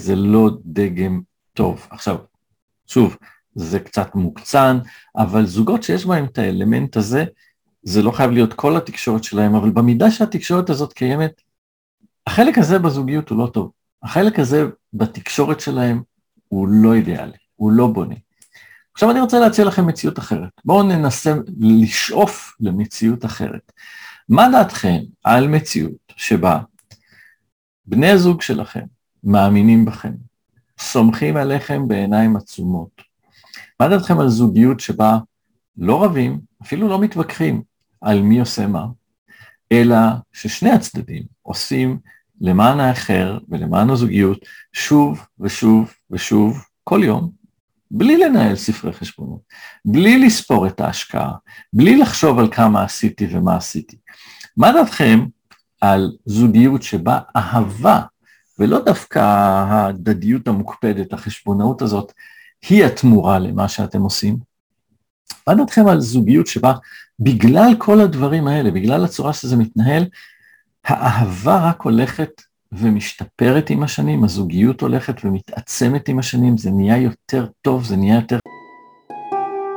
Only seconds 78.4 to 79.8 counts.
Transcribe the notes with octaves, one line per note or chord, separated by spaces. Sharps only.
B5
G#5
G4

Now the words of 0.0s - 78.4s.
זה לא דגם טוב. עכשיו, שוב, זה קצת מוקצן, אבל זוגות שיש בהם את האלמנט הזה, זה לא חייב להיות כל התקשורת שלהם, אבל במידה שהתקשורת הזאת קיימת, החלק הזה בזוגיות הוא לא טוב. החלק הזה בתקשורת שלהם הוא לא אידיאלי, הוא לא בונה. עכשיו אני רוצה להציע לכם מציאות אחרת. בואו ננסה לשאוף למציאות אחרת. מה דעתכם על מציאות שבה בני הזוג שלכם מאמינים בכם, סומכים עליכם בעיניים עצומות? מה דעתכם על זוגיות שבה לא רבים, אפילו לא מתווכחים, על מי עושה מה, אלא ששני הצדדים עושים למען האחר ולמען הזוגיות שוב ושוב ושוב כל יום, בלי לנהל ספרי חשבונות, בלי לספור את ההשקעה, בלי לחשוב על כמה עשיתי ומה עשיתי. מה דעתכם על זוגיות שבה אהבה, ולא דווקא ההדדיות המוקפדת, החשבונאות הזאת, היא התמורה למה שאתם עושים? מה דעתכם על זוגיות שבה בגלל כל הדברים האלה, בגלל הצורה שזה מתנהל, האהבה רק הולכת ומשתפרת עם השנים, הזוגיות הולכת ומתעצמת עם השנים, זה נהיה יותר טוב, זה נהיה יותר